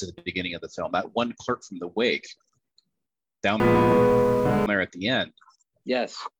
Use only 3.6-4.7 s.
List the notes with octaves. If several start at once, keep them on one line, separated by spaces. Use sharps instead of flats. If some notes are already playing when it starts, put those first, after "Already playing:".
Already playing: A#2 F3 G#3 B3
B3
B2 G#3
D3 G#3